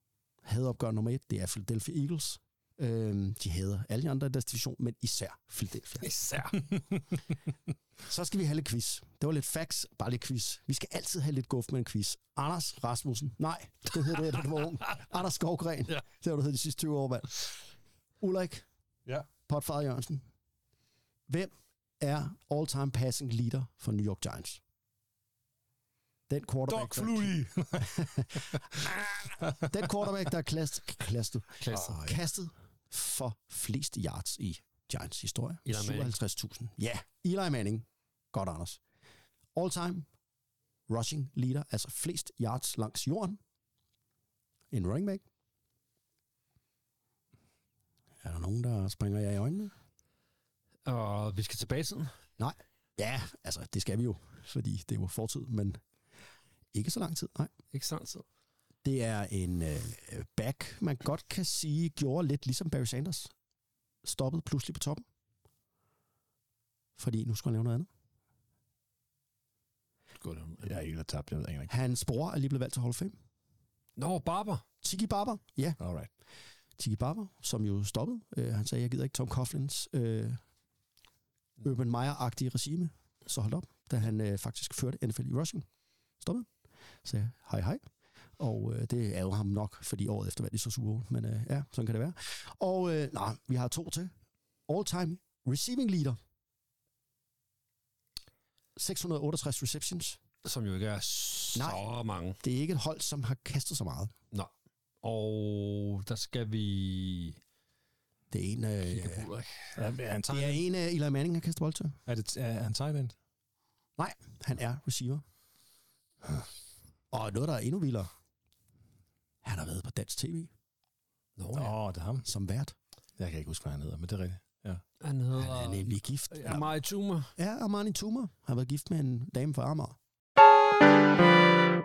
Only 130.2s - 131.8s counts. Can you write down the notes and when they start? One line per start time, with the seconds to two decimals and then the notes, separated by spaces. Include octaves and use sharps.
130.37 G#4 C#5 D5 A5 A#5 F6
130.81 D3 G3 D4 G4 B4
131.19 F3 D5 B5